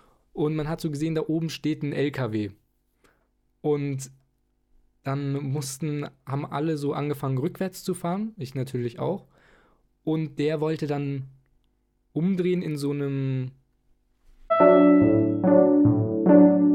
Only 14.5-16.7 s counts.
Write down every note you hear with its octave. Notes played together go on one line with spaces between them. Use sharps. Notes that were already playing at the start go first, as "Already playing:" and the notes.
Already playing: E5
F#3 D4
A2
F#3 D4
A2
F#3 D4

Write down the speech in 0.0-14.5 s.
Und man hat so gesehen, da oben steht ein LKW. Und dann mussten, haben alle so angefangen, rückwärts zu fahren. Ich natürlich auch. Und der wollte dann umdrehen in so einem,